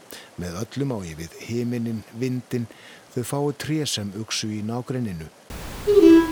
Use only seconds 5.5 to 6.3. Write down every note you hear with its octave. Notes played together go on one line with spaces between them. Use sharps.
G#4
G4
E4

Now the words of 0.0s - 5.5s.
Með öllum á ég við himinin, vindin, þau fái tré sem uksu í nágrenninu,